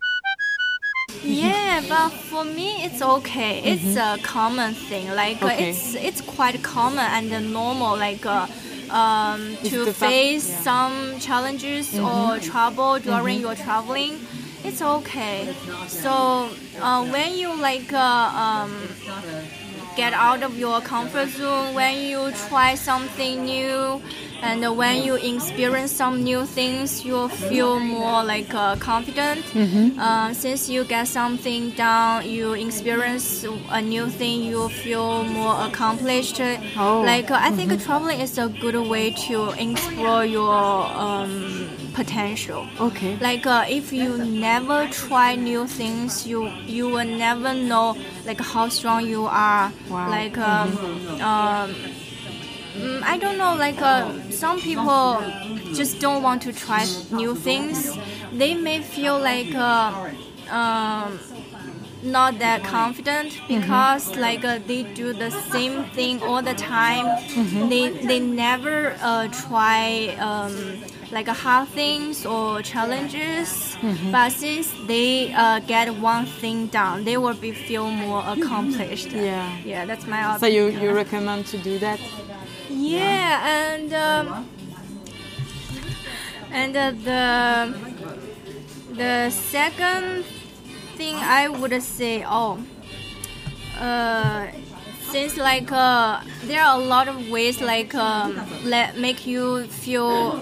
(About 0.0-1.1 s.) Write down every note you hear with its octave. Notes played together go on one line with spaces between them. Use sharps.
F#6
G5
G#6
F#6
G#6
C6